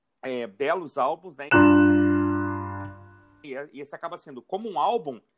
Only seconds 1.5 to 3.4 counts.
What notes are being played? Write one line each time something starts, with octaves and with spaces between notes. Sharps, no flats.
G2 D4 F4 A#5 F#6 E7